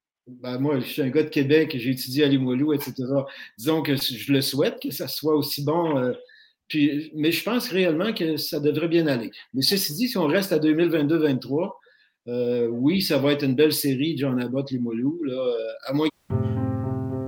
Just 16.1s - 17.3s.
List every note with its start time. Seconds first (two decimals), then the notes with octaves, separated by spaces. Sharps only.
16.30 F#2 A2 C3
16.56 C4
16.83 C3
17.10 C3